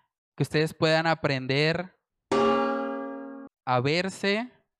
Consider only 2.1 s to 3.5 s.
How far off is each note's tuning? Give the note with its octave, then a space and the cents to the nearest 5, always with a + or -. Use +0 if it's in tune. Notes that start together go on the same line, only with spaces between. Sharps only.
A#3 +0 C#4 -20 G#4 -40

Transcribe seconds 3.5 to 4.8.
a verse